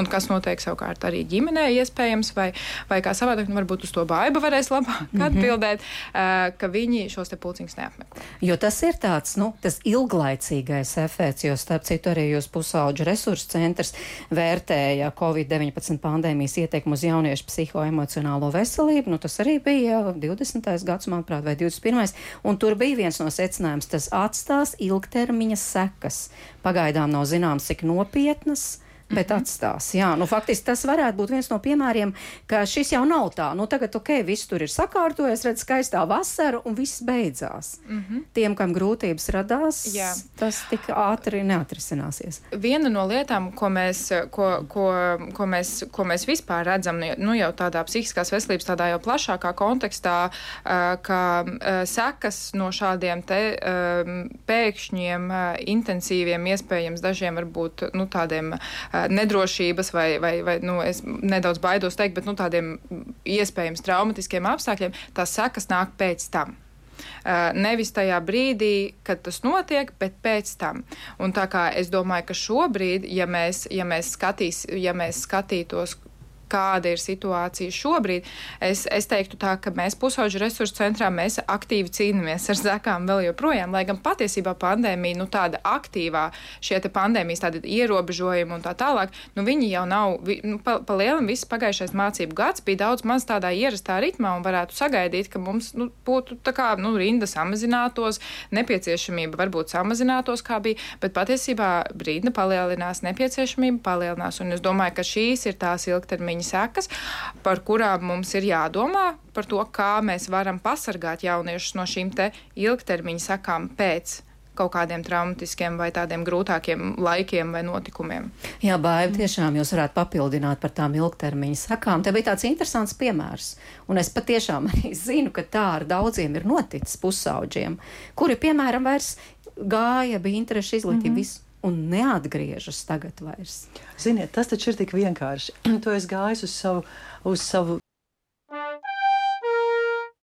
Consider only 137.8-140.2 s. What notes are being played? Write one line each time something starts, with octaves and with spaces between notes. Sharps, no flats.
D4
G5
A#4